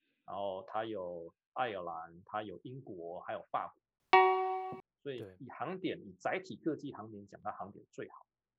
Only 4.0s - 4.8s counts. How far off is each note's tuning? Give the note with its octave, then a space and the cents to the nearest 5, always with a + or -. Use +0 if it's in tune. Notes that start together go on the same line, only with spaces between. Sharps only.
F#4 +25 A#5 +20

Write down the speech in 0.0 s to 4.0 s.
然后它有爱尔兰，它有英国，还有法国。